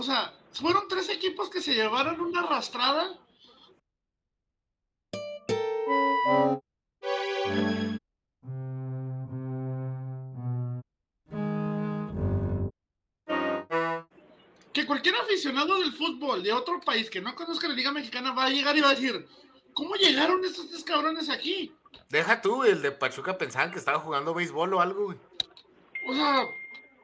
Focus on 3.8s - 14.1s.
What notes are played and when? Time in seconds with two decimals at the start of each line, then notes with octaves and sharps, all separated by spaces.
5.13 D5
5.49 A4 A#4 G5
5.88 C#4 B5
6.26 C#3 C4 D5
7.01 G4 B4 C#5 G5
7.44 G2 A3 G#6
8.45 C3
9.28 C3
10.35 B2
11.30 D#3 G#3
12.13 G1 F2
13.29 G2 F3 C#4 D#4
13.71 E3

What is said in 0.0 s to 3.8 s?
sea, fueron tres equipos que se llevaron una arrastrada